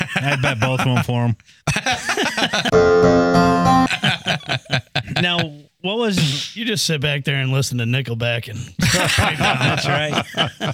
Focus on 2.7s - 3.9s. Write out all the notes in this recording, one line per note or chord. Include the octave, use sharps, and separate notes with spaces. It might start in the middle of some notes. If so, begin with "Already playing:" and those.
F2
F2
F3
C4